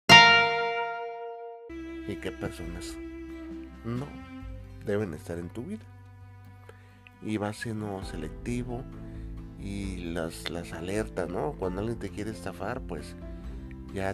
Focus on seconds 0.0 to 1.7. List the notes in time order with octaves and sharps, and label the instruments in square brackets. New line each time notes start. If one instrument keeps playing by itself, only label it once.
[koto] A#4 F5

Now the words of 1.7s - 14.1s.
y qué personas no deben estar en tu vida. Y vas siendo selectivo y las, las alertas, ¿no? Cuando alguien te quiere estafar, pues ya